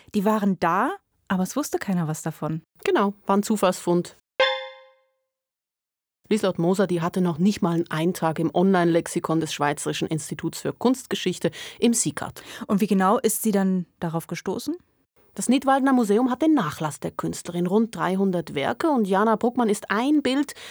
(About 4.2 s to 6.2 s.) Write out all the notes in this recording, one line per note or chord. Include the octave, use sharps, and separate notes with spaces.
C5 G#5 A#5 C6 A6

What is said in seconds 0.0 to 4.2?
die waren da, aber es wusste keiner was davon. Genau, war ein Zufallsfund.